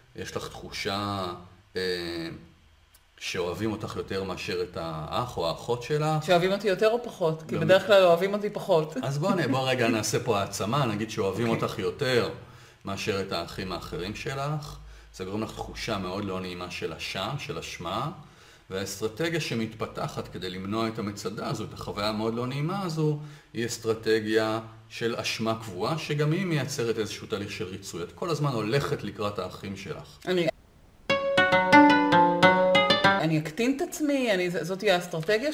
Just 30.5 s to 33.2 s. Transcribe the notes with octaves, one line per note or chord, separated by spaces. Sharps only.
C#5
F#4
F#3
D4
B4
F3
F#3
G#4
D5
G3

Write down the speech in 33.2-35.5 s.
אני אקטין את עצמי, אני, זאת תהיה האסטרטגיה